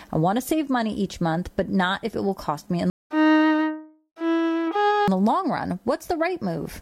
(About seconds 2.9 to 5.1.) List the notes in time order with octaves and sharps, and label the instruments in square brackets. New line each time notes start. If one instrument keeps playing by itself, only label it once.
[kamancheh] D#4
E4
G#4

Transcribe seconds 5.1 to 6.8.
the long run. What's the right move?